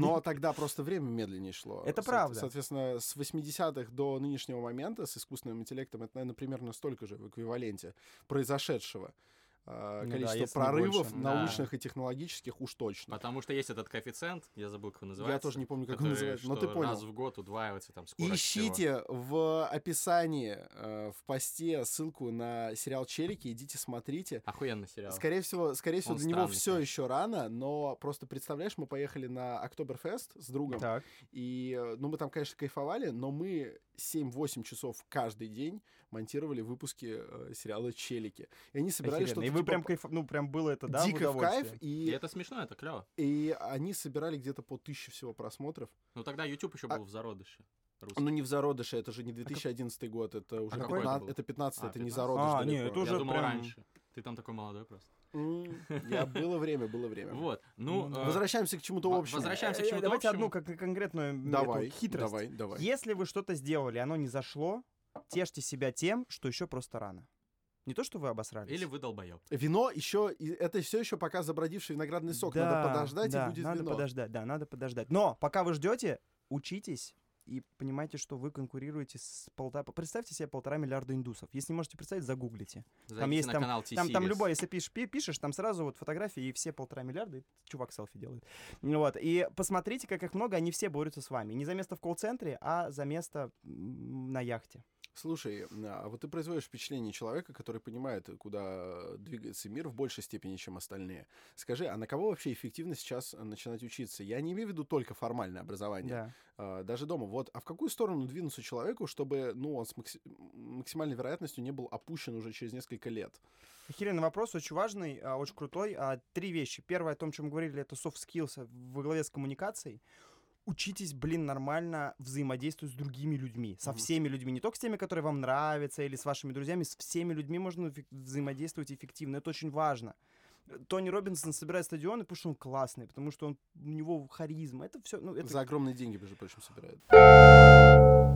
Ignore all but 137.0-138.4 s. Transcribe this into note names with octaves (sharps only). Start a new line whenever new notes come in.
C#2 A4 C5 F5 F#5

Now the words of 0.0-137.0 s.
Но тогда просто время медленнее шло. Это Со- правда. Соответственно, с 80-х до нынешнего момента с искусственным интеллектом это, наверное, примерно столько же в эквиваленте произошедшего. А, Ну да, Количество не прорывов больше. научных и технологических уж точно. Потому что есть этот коэффициент, я забыл, как он называется. Я тоже не помню, как он который, называется, но ты понял. раз в год удваивается там скорость всего. Ищите в описании, э, в посте ссылку на сериал «Челики», идите смотрите. Охуенный сериал. Скорее всего, скорее всего, Он для него все конечно. еще рано, но просто представляешь, мы поехали на Октоберфест с другом, Так. и, э, ну, мы там, конечно, кайфовали, но мы 7-8 часов каждый день монтировали выпуски э, сериала «Челики». И они собирали Охеренно. что-то И вы типа прям кайф... ну прям было это, да, дико в кайф? И и, это смешно, это клево. и они собирали где-то по тысяче всего просмотров. Ну тогда YouTube еще А- был в зародыше. русский. Ну, не в зародыше, это же не 2011 год, это уже какой 15, это это 15 А, это не 15? зародыш А, далеко. не, это уже Я думал прям- раньше. Ты там такой молодой просто. Я было время, было время. Вот. Ну, Ну, Возвращаемся к чему-то общему. возвращаемся к чему-то Давайте общему. одну как конкретную Давай, хитрость. давай, давай. Если вы что-то сделали, оно не зашло, тешьте себя тем, что еще просто рано. Не то, что вы обосрались. Или вы долбоеб. Вино еще, это все еще пока забродивший виноградный сок. Да, Надо подождать, да, и будет надо вино. подождать, да, надо подождать. Но пока вы ждете, учитесь и понимаете, что вы конкурируете с полтора... Представьте себе полтора миллиарда индусов. Если не можете представить, загуглите. Зайдите есть на там- канал Там, там любой, если пишешь, пи- пишешь, там сразу вот фотографии, и все полтора миллиарда, и чувак селфи делает. Вот. И посмотрите, как их много, они все борются с вами. Не за место в колл-центре, а за место на яхте. Слушай, а вот ты производишь впечатление человека, который понимает, куда двигается мир в большей степени, чем остальные. Скажи, а на кого вообще эффективно сейчас начинать учиться? Я не имею в виду только формальное образование, Да. а, даже дома. Вот, а в какую сторону двинуться человеку, чтобы, ну, он с макси- максимальной вероятностью не был опущен уже через несколько лет? Охеренный вопрос, очень важный, а, очень крутой. А, Три вещи. Первое, о том, чем мы говорили, это soft skills во главе с коммуникацией. Учитесь, блин, нормально взаимодействовать с другими людьми, со всеми людьми, не только с теми, которые вам нравятся, или с вашими друзьями, с всеми людьми можно взаимодействовать эффективно, это очень важно. Тони Робинсон собирает стадионы, потому что он классный, потому что он, у него харизма, это все, ну, это За огромные деньги, между прочим, собирают.